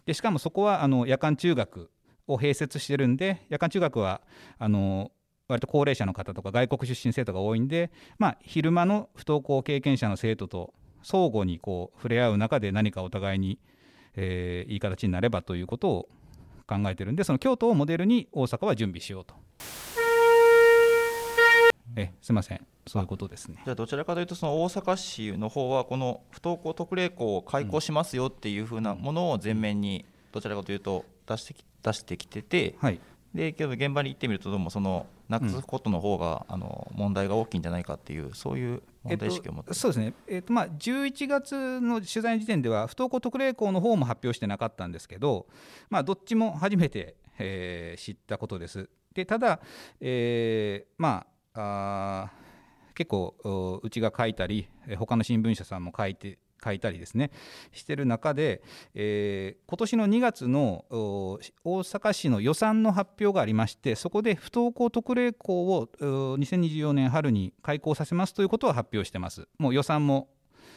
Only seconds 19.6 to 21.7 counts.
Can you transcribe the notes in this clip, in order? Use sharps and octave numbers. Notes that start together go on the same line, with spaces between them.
A#4
A#4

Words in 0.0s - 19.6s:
で、しかもそこはあの夜間中学を併設してるんで、夜間中学は、あの割と高齢者の方とか外国出身生徒が多いんで、まあ、昼間の不登校経験者の生徒と相互にこう触れ合う中で何かお互いに、えーいい形になればということを考えてるんでその京都をモデルに大阪は準備しようと、